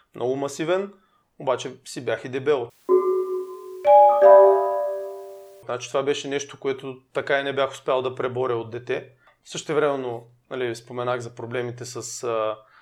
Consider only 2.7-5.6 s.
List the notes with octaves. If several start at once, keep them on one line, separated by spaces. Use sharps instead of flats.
F#4 G#4
D5 G#5
D6 D#6
G4 D5 E5 F5 B5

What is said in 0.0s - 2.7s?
много масивен, обаче си бях и дебел.